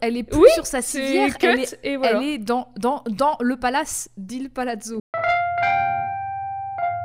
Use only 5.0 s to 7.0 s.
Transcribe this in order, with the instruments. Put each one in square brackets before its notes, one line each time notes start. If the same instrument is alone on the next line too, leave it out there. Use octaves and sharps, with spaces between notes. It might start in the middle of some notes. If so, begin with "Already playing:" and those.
[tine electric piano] E5
F5
F5
G5
F5